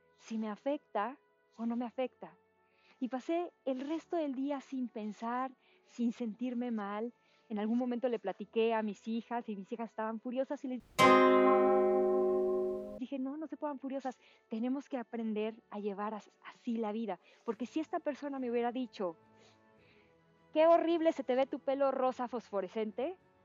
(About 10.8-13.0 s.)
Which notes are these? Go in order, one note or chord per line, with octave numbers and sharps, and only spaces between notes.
G#3 C4 F#4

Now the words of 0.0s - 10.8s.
si me afecta o no me afecta. Y pasé el resto del día sin pensar, sin sentirme mal, En algún momento le platiqué a mis hijas y mis hijas estaban furiosas y les